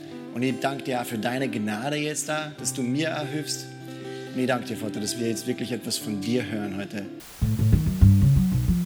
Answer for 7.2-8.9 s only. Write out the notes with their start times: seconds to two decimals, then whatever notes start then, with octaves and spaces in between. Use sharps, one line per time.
7.42 A2
7.59 A2
7.73 D#3
7.86 F#2
8.01 G2
8.21 C#3
8.36 F#3
8.52 B1
8.68 F3